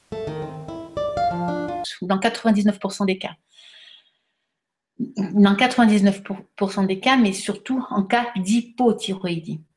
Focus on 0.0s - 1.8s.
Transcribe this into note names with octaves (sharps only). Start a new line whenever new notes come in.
A3
D#3
C4
E4
D5
F5
F3
D4
F4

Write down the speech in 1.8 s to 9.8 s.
dans 99% des cas. Dans 99% des cas, mais surtout en cas d'hypothyroïdie.